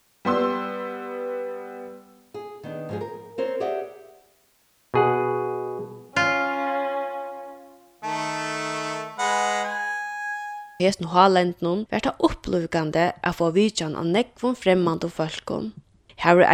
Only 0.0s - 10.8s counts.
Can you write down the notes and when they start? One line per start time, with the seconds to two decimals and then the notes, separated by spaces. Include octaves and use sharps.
0.25 G3 B3 C6 E6
2.34 G#4
2.63 D#3 B3 D4
2.89 G#2 F3 G#4
3.01 A#4
3.38 C4 A#4 C5 C#5
3.60 G4 G#4 D5 E5 F#5
4.94 B2 G#4 F#5
6.16 C#4 F4
8.03 D#3 A3 A4
9.19 G#3 B4 F#5
9.64 G#5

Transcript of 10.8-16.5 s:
hesten Haalenden vært det opplevgande å få vidjan av nekvun fremmant og folkon. Her var